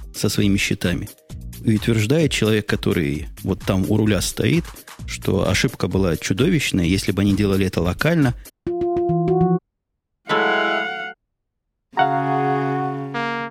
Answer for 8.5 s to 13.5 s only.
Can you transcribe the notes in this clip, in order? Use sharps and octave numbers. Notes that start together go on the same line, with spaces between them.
F4
F4
F4
E3
F#4
F3
F#3 G#3 A3 E4 B4 F5 F#5
C#3 F#4 G#4 F5 F#5 A#5
A#3